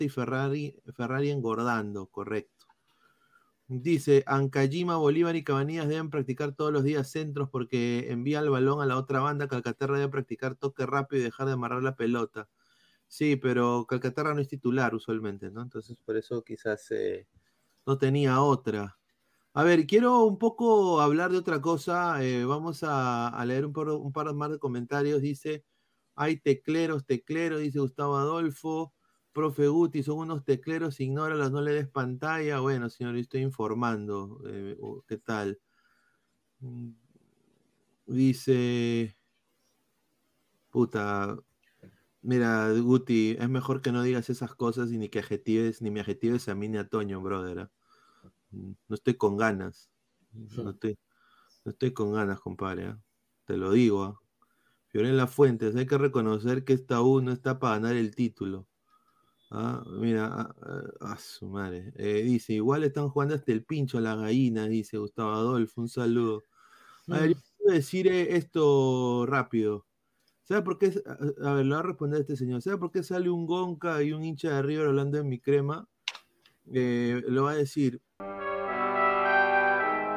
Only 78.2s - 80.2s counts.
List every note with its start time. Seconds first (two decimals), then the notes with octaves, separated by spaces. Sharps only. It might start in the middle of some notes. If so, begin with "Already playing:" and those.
Already playing: G2 G3
78.39 C#5
78.67 B2 G3 E5
78.95 E5
79.24 G5
79.51 G5
79.79 G#2 D#3 G#3 E5